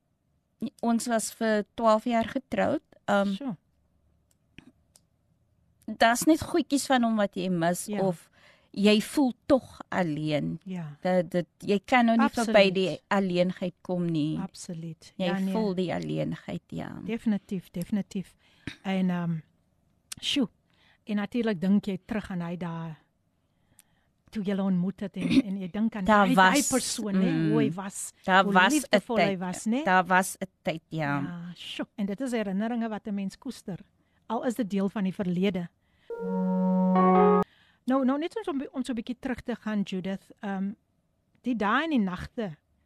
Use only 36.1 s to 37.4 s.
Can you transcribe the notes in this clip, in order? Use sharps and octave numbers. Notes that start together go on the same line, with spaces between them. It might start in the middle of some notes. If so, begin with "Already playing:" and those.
Already playing: A#4
F#3
F#4
G#4